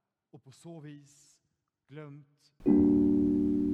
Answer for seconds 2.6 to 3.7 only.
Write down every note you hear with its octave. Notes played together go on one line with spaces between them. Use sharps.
G3 A#3 D4 F#4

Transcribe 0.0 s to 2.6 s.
och på så vis glömt